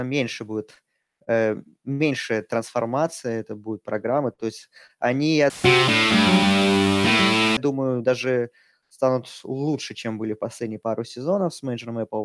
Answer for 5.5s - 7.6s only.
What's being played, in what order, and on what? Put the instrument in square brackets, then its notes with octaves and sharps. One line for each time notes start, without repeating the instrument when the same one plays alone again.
[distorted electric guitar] C3 [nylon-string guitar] F#4
[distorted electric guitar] A2 [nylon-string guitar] D4
[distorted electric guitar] G2 [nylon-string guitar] A3
[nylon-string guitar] F#3
G3
[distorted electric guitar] A2 [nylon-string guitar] A#3
[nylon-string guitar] G3